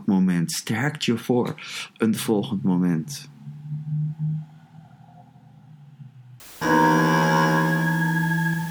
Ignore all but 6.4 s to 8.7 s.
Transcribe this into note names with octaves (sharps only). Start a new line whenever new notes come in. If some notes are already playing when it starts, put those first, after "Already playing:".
D#2 E3 A#3 B3 D#4 A5 G#6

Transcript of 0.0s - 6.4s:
moment sterkt je voor een volgend moment.